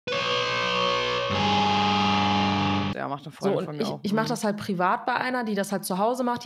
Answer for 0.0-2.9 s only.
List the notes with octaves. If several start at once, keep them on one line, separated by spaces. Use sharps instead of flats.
B4 C#5
G2 G#4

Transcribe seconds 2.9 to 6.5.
Ja, macht eine So, Freundin und von mir ich, auch. ich mache Mhm. das halt privat bei einer, die das halt zu Hause macht.